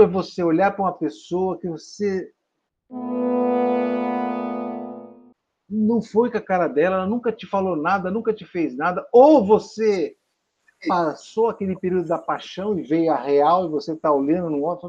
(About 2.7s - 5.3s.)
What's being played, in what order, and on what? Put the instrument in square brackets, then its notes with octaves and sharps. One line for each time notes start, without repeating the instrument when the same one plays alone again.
[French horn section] A#2 A3 B3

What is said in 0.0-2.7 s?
é você olhar para uma pessoa que você